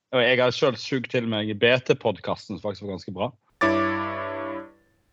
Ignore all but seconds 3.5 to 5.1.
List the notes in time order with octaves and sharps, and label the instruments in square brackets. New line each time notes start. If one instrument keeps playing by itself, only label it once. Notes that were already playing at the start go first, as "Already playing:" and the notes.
[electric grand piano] G2 E4 C#5 D6 A6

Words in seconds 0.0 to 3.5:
Og jeg har sjøl sugd til meg BT-podkasten, som faktisk var ganske bra.